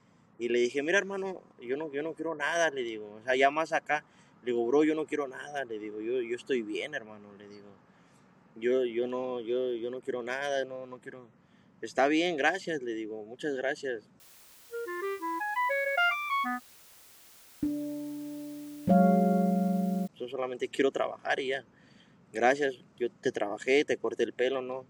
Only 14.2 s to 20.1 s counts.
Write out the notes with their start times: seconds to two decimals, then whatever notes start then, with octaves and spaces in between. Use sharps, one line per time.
14.72 A#4
14.86 F4
15.02 G4
15.22 E4
15.40 G#5
15.56 B5
15.69 C#5
15.86 C#5
15.97 F5
16.11 D6
16.30 C#6
16.45 B3
17.63 D4
18.87 F#3 G#3 C#5 F5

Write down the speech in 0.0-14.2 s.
Y le dije, mira, hermano, yo no, yo no quiero nada, le digo. O sea, ya más acá, le digo, bro, yo no quiero nada, le digo. Yo, yo estoy bien, hermano, le digo. Yo, yo, no, yo, yo no quiero nada, no, no quiero Está bien, gracias, le digo, muchas gracias.